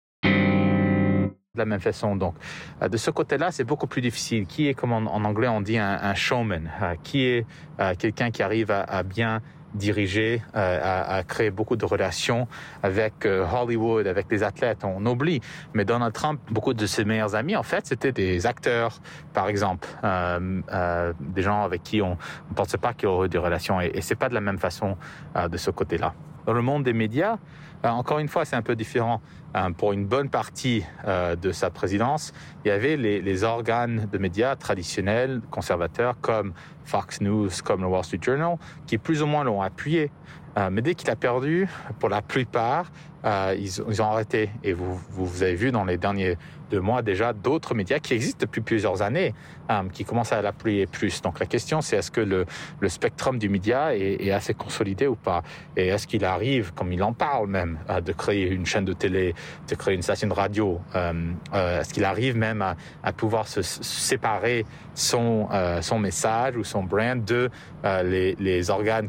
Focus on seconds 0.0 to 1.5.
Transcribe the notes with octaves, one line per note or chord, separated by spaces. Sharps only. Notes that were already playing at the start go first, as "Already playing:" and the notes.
G2 D#3 F#3 G3 C4